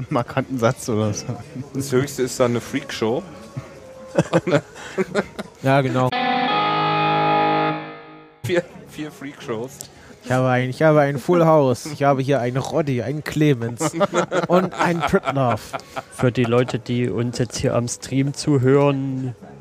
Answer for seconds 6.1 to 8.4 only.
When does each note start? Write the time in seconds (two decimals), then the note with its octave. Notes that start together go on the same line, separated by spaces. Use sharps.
6.12 B3 C4
6.48 D#3 G#4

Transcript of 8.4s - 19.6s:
Vier, vier Freakshows. Ich habe ein, ich habe ein Full House. Ich habe hier einen Roddy, einen Clemens und einen Pritlove. Für die Leute, die uns jetzt hier am Stream zuhören,